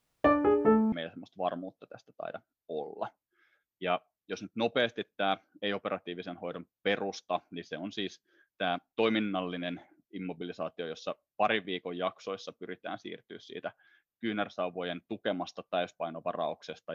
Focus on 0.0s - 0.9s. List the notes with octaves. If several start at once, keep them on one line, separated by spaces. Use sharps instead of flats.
D4 D5
G#4
A3 A4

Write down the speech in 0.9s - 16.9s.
meillä sellaista varmuutta tästä taida olla. Ja jos nyt nopeasti tämä ei-operatiivisen hoidon perusta, niin se on siis tämä toiminnallinen immobilisaatio, jossa parin viikon jaksoissa pyritään siirtyä siitä kyynärsauvojen tukemasta täyspainovarauksesta